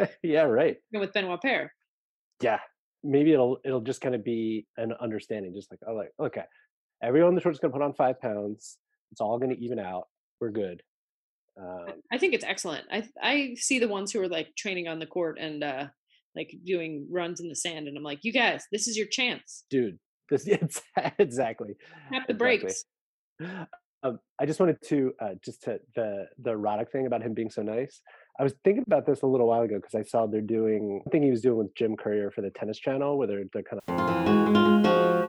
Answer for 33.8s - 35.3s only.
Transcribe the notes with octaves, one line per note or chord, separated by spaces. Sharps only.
F2
F4
E3
G#3 F#4
G#3
F4
G#3
F3 F#4